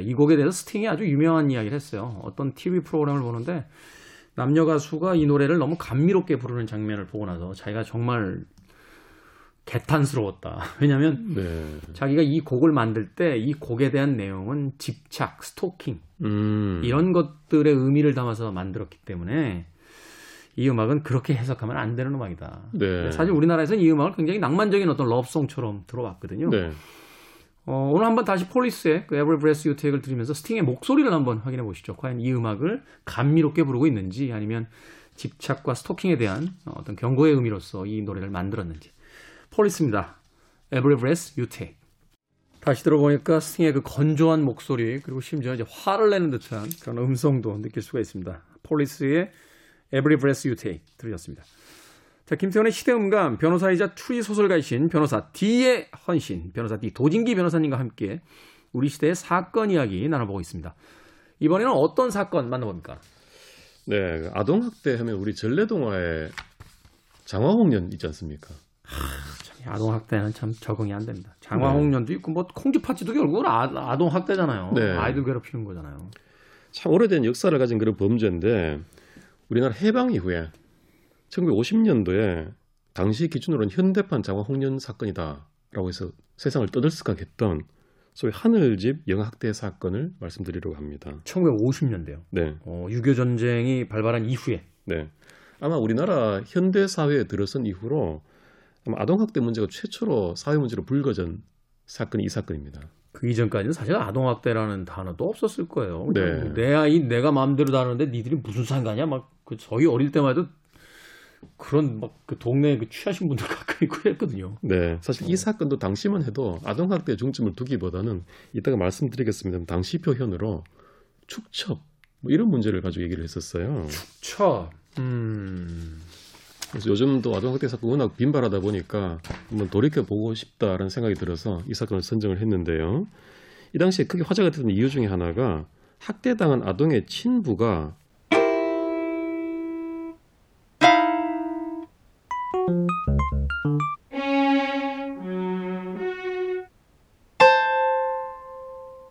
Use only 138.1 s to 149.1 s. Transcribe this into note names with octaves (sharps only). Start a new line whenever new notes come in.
E4 F4 G4 A#4 C5
D#4 E4 F5
B5
F#4
F3
D#6
C#2
C6
C#2
F6
D3
D6
C#4
F#3
F#4
C5 A5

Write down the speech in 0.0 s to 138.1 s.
이 곡에 대해서 스팅이 아주 유명한 이야기를 했어요. 어떤 TV 프로그램을 보는데 남녀 가수가 이 노래를 너무 감미롭게 부르는 장면을 보고 나서 자기가 정말 개탄스러웠다. 왜냐하면 네. 자기가 이 곡을 만들 때 이 곡에 대한 내용은 집착, 스토킹 음. 이런 것들의 의미를 담아서 만들었기 때문에 이 음악은 그렇게 해석하면 안 되는 음악이다. 네. 사실 우리나라에서는 이 음악을 굉장히 낭만적인 어떤 love song처럼 들어왔거든요. 네. 어, 오늘 한번 다시 폴리스의 그 Every Breath You Take을 들으면서 스팅의 목소리를 한번 확인해 보시죠. 과연 이 음악을 감미롭게 부르고 있는지 아니면 집착과 스토킹에 대한 어떤 경고의 의미로서 이 노래를 만들었는지. 폴리스입니다. Every Breath You Take. 다시 들어보니까 스팅의 그 건조한 목소리 그리고 심지어 이제 화를 내는 듯한 그런 음성도 느낄 수가 있습니다. 폴리스의 Every Breath You Take 들으셨습니다. 자, 김태훈의 시대음감 변호사이자 추리 소설가이신 변호사 D의 헌신 변호사 D 도진기 변호사님과 함께 우리 시대의 사건 이야기 나눠보고 있습니다. 이번에는 어떤 사건 만나봅니까? 네. 아동학대 하면 우리 전래동화에 장화홍련 있지 않습니까? 참, 아동학대는 참 적응이 안 됩니다. 장화홍련도 있고 뭐 콩쥐팥쥐도 결국은 아, 동학대잖아요 네. 아이들 괴롭히는 거잖아요. 참 오래된 역사를 가진 그런 범죄인데 우리나라 해방 이후에 1950년도에 당시 기준으로는 현대판 장화 홍련 사건이다라고 해서 세상을 떠들썩하게 했던 소위 하늘집 영학대 사건을 말씀드리려고 합니다. 1950년대요. 네, 어, 6.25 전쟁이 발발한 이후에 네. 아마 우리나라 현대 사회에 들어선 이후로 아마 아동학대 문제가 최초로 사회 문제로 불거진 사건이 이 사건입니다. 그 이전까지는 사실 아동학대라는 단어도 없었을 거예요. 네. 내 아이 내가 마음대로 다루는데 니들이 무슨 상관이야? 막 그 저희 어릴 때만 해도 그런 막 그 동네 그 취하신 분들 가까이 그랬거든요. 네, 사실 이 사건도 당시만 해도 아동학대에 중점을 두기보다는 이따가 말씀드리겠습니다. 당시 표현으로 축첩 뭐 이런 문제를 가지고 얘기를 했었어요. 쳐. 음. 그래서 요즘도 아동학대 사건 워낙 빈발하다 보니까 한번 돌이켜 보고 싶다라는 생각이 들어서 이 사건을 선정을 했는데요. 이 당시에 크게 화제가 됐던 이유 중에 하나가 학대당한 아동의 친부가